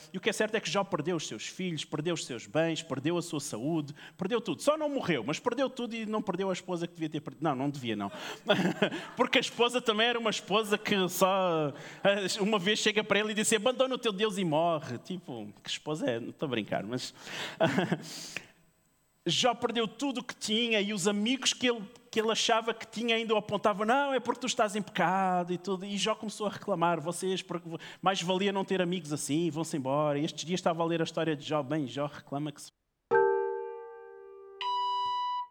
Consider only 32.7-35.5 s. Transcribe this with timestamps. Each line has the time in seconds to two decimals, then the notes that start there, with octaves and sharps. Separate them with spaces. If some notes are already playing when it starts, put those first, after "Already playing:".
33.11 G4 A#4 A5 G6
34.62 B5